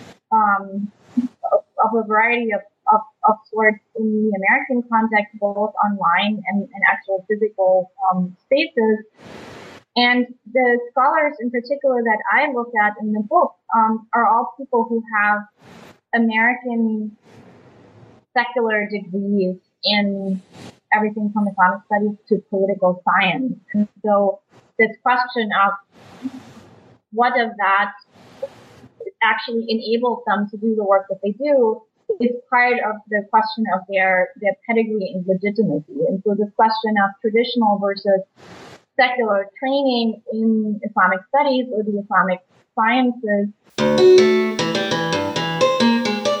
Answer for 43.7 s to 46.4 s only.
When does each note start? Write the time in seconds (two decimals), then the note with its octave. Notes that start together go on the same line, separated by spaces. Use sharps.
43.78 D2
43.98 F#4
44.18 A3
44.59 E3
44.75 G3
44.91 E3
45.12 G2
45.36 E3
45.61 C5
45.80 A#3
46.05 G#3
46.25 D5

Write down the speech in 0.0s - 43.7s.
um, of, of, a variety of, of, of, sorts in the American context, both online and, and actual physical um, spaces. And the scholars in particular that I look at in the book um, are all people who have American secular degrees in everything from Islamic studies to political science. And so this question of what of that actually enables them to do the work that they do is part of the question of their, their pedigree and legitimacy. And so this question of traditional versus secular training in Islamic studies or the Islamic sciences